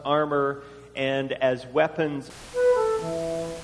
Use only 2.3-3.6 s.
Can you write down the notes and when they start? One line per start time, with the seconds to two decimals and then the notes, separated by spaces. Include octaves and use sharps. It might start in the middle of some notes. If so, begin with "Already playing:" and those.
2.54 B4
2.75 A4
3.01 E3